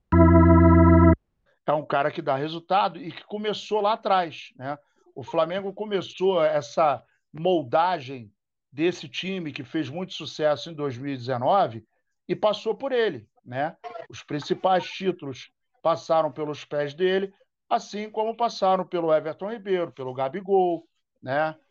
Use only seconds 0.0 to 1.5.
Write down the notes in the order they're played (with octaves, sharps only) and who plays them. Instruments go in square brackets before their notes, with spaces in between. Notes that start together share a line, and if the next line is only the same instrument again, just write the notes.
[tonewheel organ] F2 E4